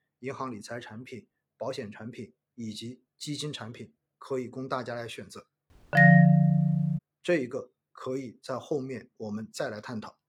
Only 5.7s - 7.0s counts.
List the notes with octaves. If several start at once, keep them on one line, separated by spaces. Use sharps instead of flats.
D3 F3 A#6